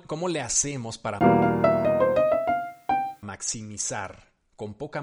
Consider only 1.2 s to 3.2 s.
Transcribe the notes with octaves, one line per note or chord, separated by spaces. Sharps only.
E2 B2 G3 A#3 F5
F5
E5
D#5
C5
D#5
E5
F5
G5